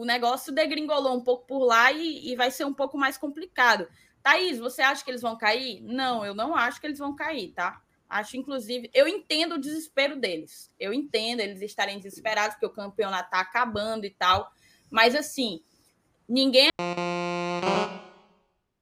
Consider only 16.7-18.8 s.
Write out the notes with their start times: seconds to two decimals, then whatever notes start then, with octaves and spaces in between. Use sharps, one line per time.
16.79 F3
16.97 F3
17.62 F#3
17.66 F3 G3
17.75 F#3 G#3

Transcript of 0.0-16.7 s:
o negócio degringolou um pouco por lá e, e vai ser um pouco mais complicado. Thaís, você acha que eles vão cair? Não, eu não acho que eles vão cair, tá? Acho, inclusive, eu entendo o desespero deles. Eu entendo eles estarem desesperados porque o campeonato está acabando e tal. Mas assim, ninguém